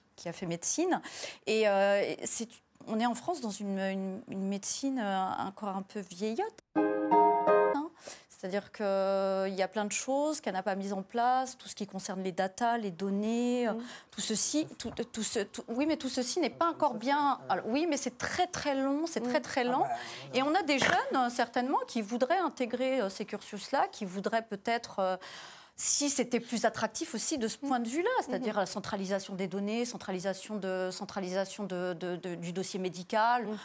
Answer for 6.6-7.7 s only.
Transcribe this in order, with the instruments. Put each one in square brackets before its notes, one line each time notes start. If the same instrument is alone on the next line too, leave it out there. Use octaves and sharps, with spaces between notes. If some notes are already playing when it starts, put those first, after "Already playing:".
[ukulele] D#4 G#4 C5 G#5
G#4 F5 A#5
G#4 C5 D#5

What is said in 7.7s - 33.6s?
hein. C'est-à-dire qu'il y a plein de choses qu'elle n'a pas mises en place, tout ce qui concerne les datas, les données, euh, tout ceci. Tout, tout ce, tout- oui, mais tout ceci n'est pas encore bien. Alors, oui, mais c'est très très long, c'est très très lent. Et on a des jeunes, euh, certainement, qui voudraient intégrer euh, ces cursus-là, qui voudraient peut-être. euh, si c'était plus attractif aussi de ce point de vue-là, c'est-à-dire la centralisation des données, centralisation, de, centralisation de- de- de- du dossier médical,